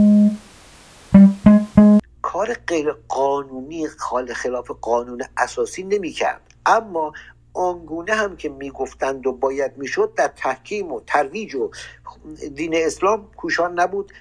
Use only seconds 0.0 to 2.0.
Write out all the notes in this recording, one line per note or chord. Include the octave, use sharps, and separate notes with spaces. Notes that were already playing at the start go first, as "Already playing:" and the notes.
Already playing: G#3
G3
G#3
G#3